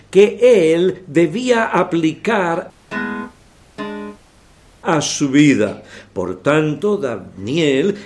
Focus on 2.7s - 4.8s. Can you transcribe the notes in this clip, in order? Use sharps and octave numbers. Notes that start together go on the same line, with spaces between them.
A2 G#3 B3
G#3 D4